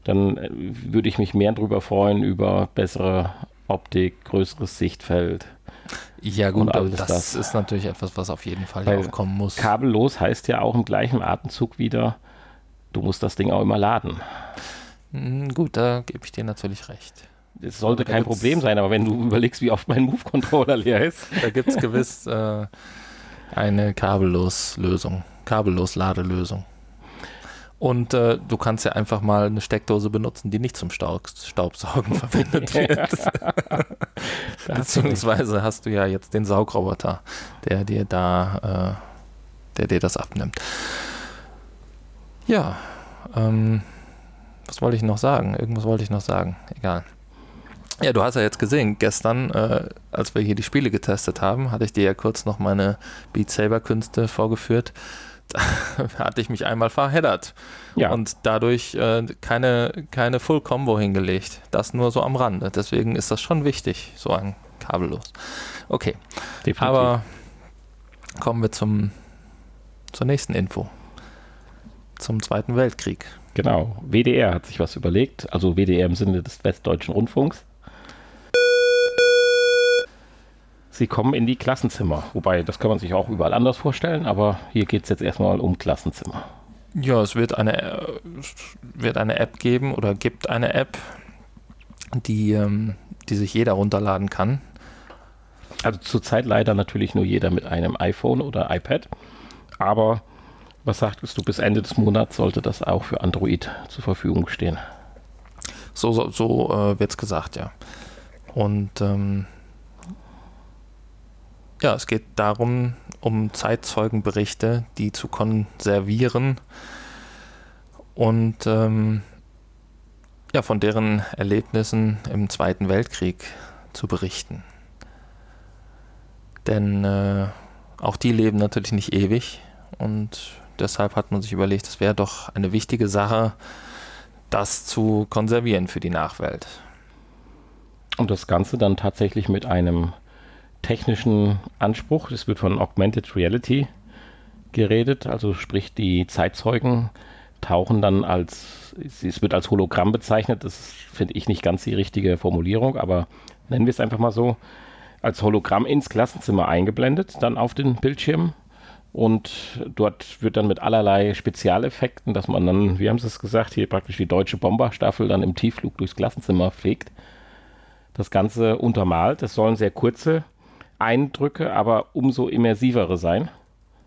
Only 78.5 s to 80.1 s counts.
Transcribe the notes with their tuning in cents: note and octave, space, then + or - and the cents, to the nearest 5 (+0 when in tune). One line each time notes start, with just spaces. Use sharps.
B4 -20
B4 -25